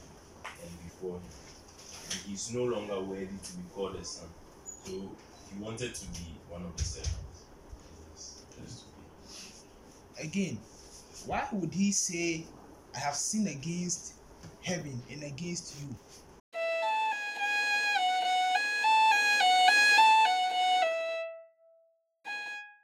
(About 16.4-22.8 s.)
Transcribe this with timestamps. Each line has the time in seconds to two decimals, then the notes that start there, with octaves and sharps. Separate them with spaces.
16.55 E5
16.83 A5
17.12 G#5
17.40 G#5
17.97 F#5
18.25 F#5
18.55 G#5
18.84 A5
19.12 G#5
19.40 F#5
19.68 G#5
19.98 A5
20.25 F#5
20.54 F#5
20.82 E5
22.26 G#5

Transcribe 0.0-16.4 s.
and before him. And he's no longer worthy to be called a son. So he wanted to be one of the servants. Yes, just to be. Again, why would he say, I have sinned against heaven and against you?